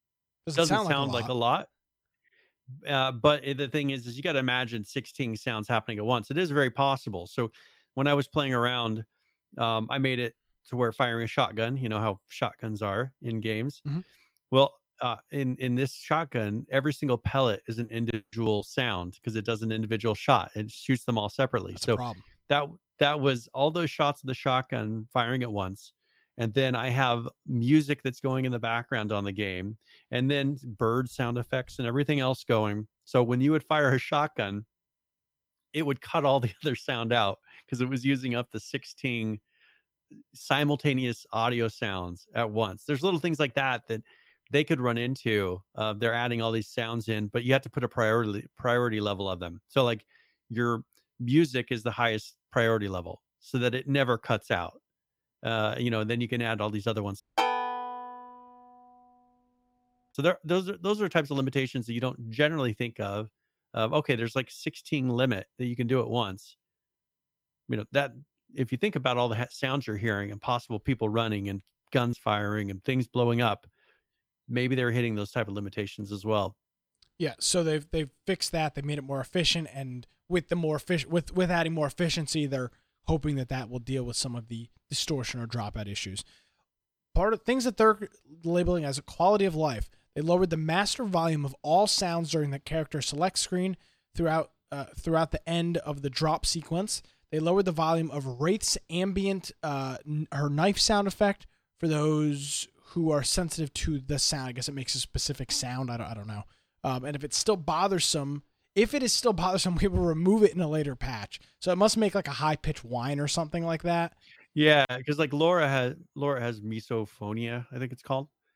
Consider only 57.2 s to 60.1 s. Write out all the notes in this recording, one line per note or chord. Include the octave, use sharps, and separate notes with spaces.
B3 A4 G5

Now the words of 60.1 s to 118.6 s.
So there those are those are types of limitations that you don't generally think of of okay there's like 16 limit that you can do at once. You know that if you think about all the sounds you're hearing and possible people running and guns firing and things blowing up maybe they're hitting those type of limitations as well Yeah, so they've they've fixed that. They made it more efficient, and with the more efficient with with adding more efficiency, they're hoping that that will deal with some of the distortion or dropout issues. Part of things that they're labeling as a quality of life, they lowered the master volume of all sounds during the character select screen throughout uh, throughout the end of the drop sequence. They lowered the volume of Wraith's ambient uh, her knife sound effect for those who are sensitive to the sound. I guess it makes a specific sound. I don't, I don't know. Um, and if it's still bothersome, if it is still bothersome, we will remove it in a later patch. So it must make like a high pitched whine or something like that. yeah because like laura has laura has misophonia i think it's called